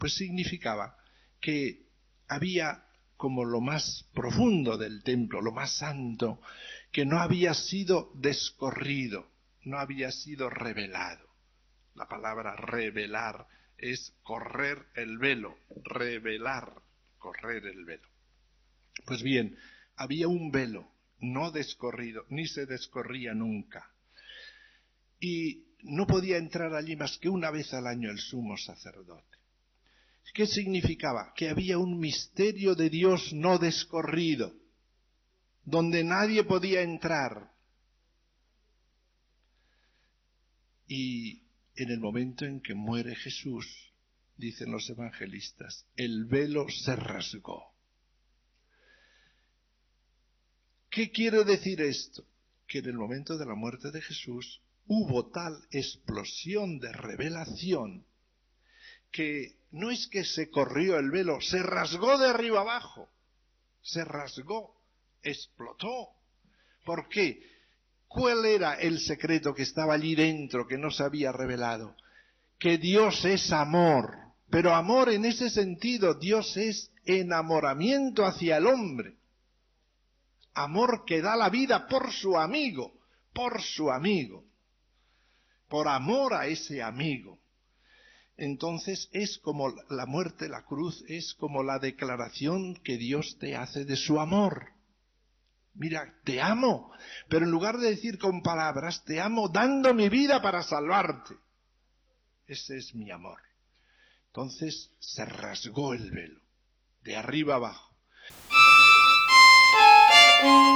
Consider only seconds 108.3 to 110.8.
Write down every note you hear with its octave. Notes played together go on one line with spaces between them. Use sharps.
D6 E6
C6
A4 G#5
D5 F5
C#4 C6